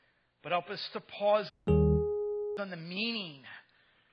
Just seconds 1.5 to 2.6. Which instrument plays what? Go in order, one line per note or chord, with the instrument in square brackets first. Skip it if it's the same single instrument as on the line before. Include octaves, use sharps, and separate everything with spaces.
[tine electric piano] D#2 D#3 G3 G#4